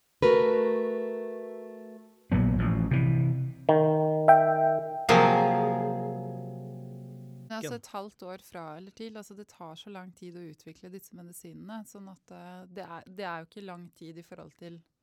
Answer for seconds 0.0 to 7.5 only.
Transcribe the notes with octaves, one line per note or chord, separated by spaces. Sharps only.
A3 F#4 A#4 B4
A#1 A#2 F#3 B3
A1 F3
C3 E3
D#3
E5 G5
C3 F3 F#3 A#3 G#4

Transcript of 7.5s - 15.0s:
Men altså et halvt år fra eller til, altså det tar så lang tid å utvikle disse medisinene. sånn at uh, det, er, det er jo ikke lang tid i forhold til